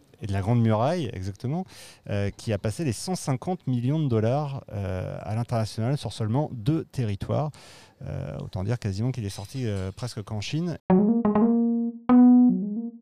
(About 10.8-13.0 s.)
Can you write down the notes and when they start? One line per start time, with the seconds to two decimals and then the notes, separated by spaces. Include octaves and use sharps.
10.90 F#3
10.99 G#3
11.08 A#3
11.25 G#3
11.35 G#3
11.42 A#3
12.09 B3
12.49 F#3
12.62 G#3
12.76 A#3